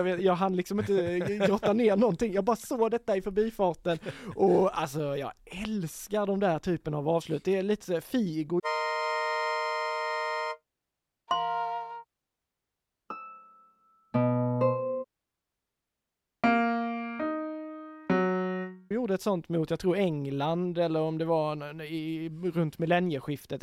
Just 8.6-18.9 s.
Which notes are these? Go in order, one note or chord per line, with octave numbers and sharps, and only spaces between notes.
A#4 D#5 C6
A#4 F5 C6
E6
B2
C5
A#3
D#4
F#3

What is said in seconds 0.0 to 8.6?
vet, jag hann liksom inte grotta ner någonting. Jag bara såg detta i förbifarten och alltså jag älskar de där typen av avslut. Det är lite Figo